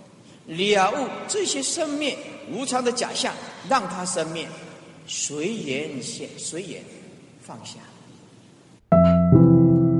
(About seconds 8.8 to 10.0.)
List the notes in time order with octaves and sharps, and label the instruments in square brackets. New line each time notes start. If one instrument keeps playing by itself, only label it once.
[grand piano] F2 E5
C3 E3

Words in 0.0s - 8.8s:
了悟这些生灭无常的假象，让他生灭，随缘现，随缘放下。